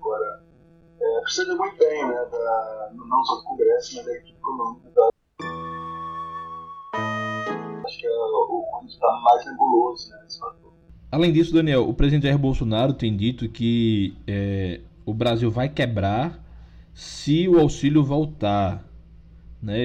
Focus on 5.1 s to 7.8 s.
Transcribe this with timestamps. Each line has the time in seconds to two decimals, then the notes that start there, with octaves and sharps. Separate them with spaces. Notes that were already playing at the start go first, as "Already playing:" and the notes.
5.39 E2 E3 C#6 D6 A6
6.93 A2 A3 D#5 B5
7.46 E3 A3 B3 G#4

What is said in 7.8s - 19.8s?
acho que é o onde está mais nebuloso né, nesse fator. Além disso, Daniel, o presidente Jair Bolsonaro tem dito que é, o Brasil vai quebrar se o auxílio voltar. Né?